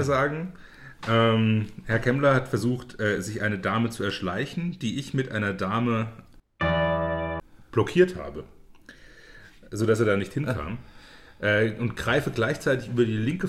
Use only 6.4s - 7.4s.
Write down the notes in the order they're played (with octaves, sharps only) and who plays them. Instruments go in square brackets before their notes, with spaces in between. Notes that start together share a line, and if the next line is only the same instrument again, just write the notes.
[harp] E2 [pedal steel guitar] D5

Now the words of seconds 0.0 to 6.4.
mal sagen. Ähm, Herr Kemmler hat versucht, äh, sich eine Dame zu erschleichen, die ich mit einer Dame